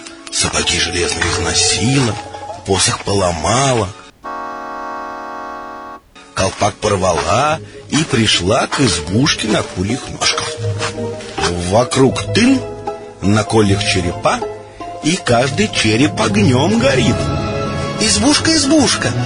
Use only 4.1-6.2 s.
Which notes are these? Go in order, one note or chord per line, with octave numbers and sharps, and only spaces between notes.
A#3 C#4 D#4 F#4